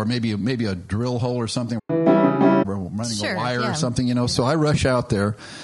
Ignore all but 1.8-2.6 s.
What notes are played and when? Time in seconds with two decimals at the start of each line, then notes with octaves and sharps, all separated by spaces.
1.89 E3
2.06 G3 C#4 E4
2.24 C#3
2.41 G3 C#4 E4